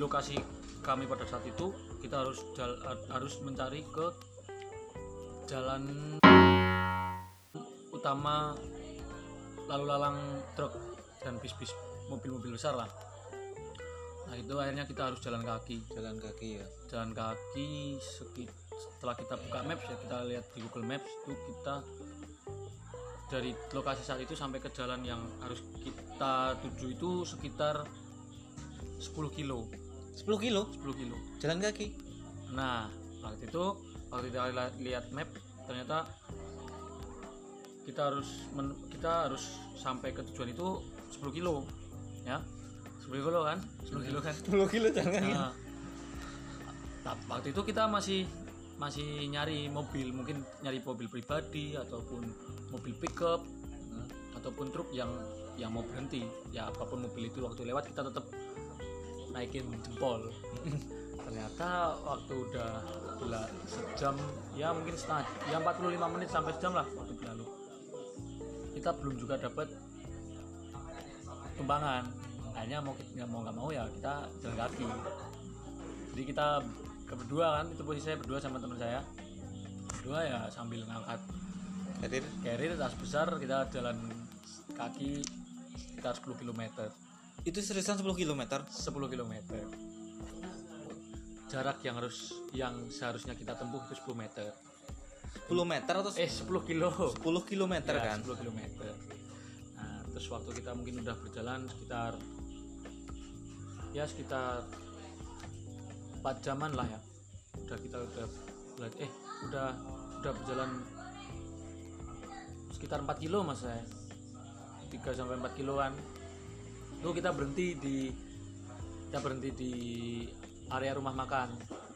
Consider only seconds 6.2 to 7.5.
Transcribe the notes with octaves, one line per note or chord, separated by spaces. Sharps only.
F#2